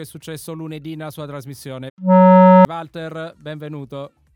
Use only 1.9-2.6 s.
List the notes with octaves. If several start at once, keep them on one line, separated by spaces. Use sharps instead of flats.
F#3